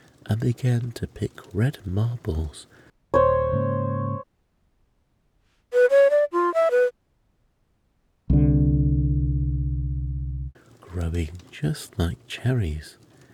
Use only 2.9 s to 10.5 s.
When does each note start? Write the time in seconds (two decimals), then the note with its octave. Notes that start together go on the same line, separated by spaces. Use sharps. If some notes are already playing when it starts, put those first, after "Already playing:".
3.14 D#1 C5 C#5
3.53 G#2 C#3 A#3
5.73 B4
5.91 C#5
6.10 D5
6.33 F4
6.54 E5
6.71 B4
8.30 C2 D3